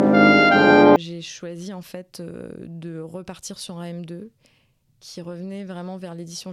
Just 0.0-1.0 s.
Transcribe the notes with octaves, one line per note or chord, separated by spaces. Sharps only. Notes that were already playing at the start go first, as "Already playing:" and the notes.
Already playing: G#1 G#2 G3 D4
F5
G1 G2 F3 G#3 D4 G5